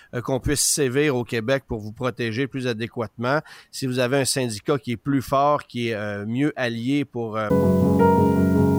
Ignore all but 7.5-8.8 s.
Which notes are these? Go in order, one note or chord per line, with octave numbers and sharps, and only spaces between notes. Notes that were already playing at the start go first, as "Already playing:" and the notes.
Already playing: F#2 C#3 G#3 B4
F#2
C#3 G#3
F#2 A#4
C#3 G#3
F#2
C#3 G#3